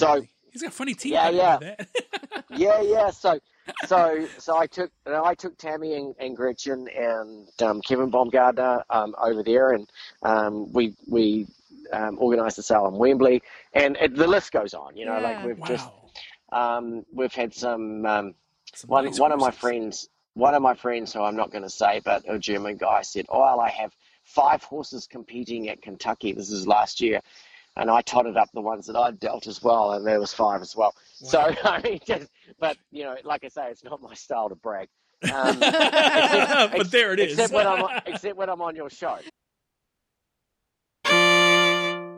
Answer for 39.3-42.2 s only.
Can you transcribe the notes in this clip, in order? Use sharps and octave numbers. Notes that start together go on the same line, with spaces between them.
F3 D5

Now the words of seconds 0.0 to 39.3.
So- He's got funny teeth. Yeah, yeah. yeah, yeah. So, so, so I took, you know, I took Tamie and, and Gretchen and um, Kevin Baumgardner um, over there, and um, we we um, organised the sale in Wembley, and it, the list goes on. You know, Yeah. like we've wow. just um, we've had some um, Some one nice one of my friends, one of my friends who I'm not going to say, but a German guy said, "Oh, well, I have five horses competing at Kentucky. This is last year." And I totted up the ones that I'd dealt as well, and there was five as well. So I mean, just, but you know, like I say, it's not my style to brag. Um, but there it is. except when I'm on, except when I'm on your show.